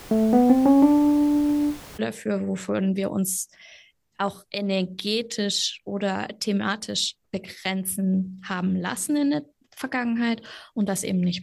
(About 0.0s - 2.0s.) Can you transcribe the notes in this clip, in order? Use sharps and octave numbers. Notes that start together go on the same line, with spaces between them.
A3
B3
C4
C#4
D4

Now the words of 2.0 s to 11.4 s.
dafür, wovon wir uns auch energetisch oder thematisch begrenzen haben lassen in der Vergangenheit und das eben nicht